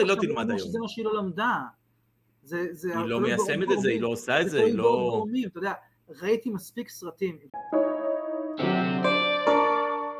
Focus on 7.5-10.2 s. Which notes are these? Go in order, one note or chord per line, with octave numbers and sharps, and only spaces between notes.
G#5
D#4 E4 C#5
D3 F#3 C4 G4
D4 C5 D5
D4 A#4 A5 C#6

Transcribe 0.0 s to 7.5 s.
היא לא תלמד היום. זה מה שהיא לא למדה. זה, זה היא לא מיישמת את זה, היא לא עושה את זה, היא לא... גורמים, אתה יודע, ראיתי מספיק סרטים עם